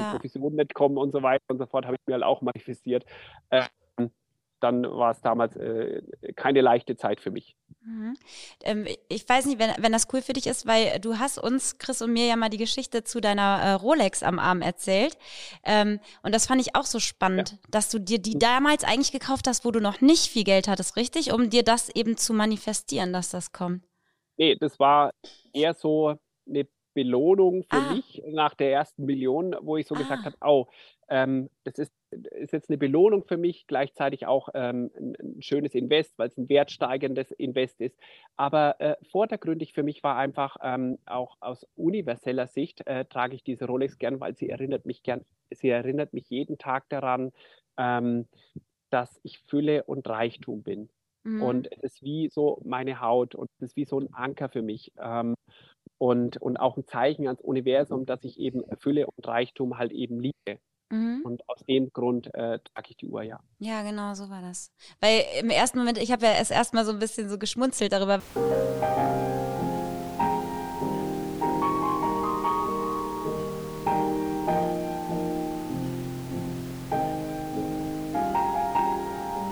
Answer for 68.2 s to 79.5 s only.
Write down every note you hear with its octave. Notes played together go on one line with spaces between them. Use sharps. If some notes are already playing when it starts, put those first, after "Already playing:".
C3 G3 C#4 G4 A#4
C5 D#5
D#5 G5
C3 G3 C#4 F5 G#5
F3 G#3 C4
F3 G#3 C4 G5 A#5
D#3 G3 C4 F4
D#3 G3 C4 F4 G5 A#5
A#5 C#6
G#5 C6
G3 A#3 D#4 A#5 C#6
C6 D#6
A#5 C#6
G3 A#3 D#4
D#3 G3 A#3 D#4
D#3 G3 A#3 D#4 G5 A#5
F3 A#3 D#4 D#5 G5
F3 A#3 D#4
C3 F3 C4
C3 F3 C4
D#3 G#3 C4 D#5 G5
D#3 G#3 C4
G3 C#4 F4 F5 G#5
G5 A#5
F5 G#5
G3 C#4 F4 G5 A#5
G3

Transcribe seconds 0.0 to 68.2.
die Provisionen nicht kommen und so weiter und so fort, habe ich mir halt auch manifestiert. Ähm, dann war es damals äh, keine leichte Zeit für mich. Mhm. Ähm, ich weiß nicht, wenn, wenn das cool für dich ist, weil du hast uns, Chris und mir ja mal die Geschichte zu deiner äh, Rolex am Arm erzählt. Ähm, und das fand ich auch so spannend, ja. dass du dir die damals eigentlich gekauft hast, wo du noch nicht viel Geld hattest, richtig? Um dir das eben zu manifestieren, dass das kommt. Nee, das war eher so eine Belohnung für ah. mich nach der ersten Million, wo ich so ah. gesagt habe, oh, ähm, das ist, ist jetzt eine Belohnung für mich, gleichzeitig auch ähm, ein, schönes Invest, weil es ein wertsteigendes Invest ist. Aber äh, vordergründig für mich war einfach ähm, auch aus universeller Sicht äh, trage ich diese Rolex gern, weil sie erinnert mich gern, sie erinnert mich jeden Tag daran, ähm, dass ich Fülle und Reichtum bin. Mhm. Und es ist wie so meine Haut und es ist wie so ein Anker für mich. Ähm, und, und auch ein Zeichen ans Universum, dass ich eben Fülle und Reichtum halt eben liebe. Mhm. Und aus dem Grund äh, trage ich die Uhr, ja. Ja, genau, so war das. Weil im ersten Moment, ich habe ja erst erstmal so ein bisschen so geschmunzelt darüber,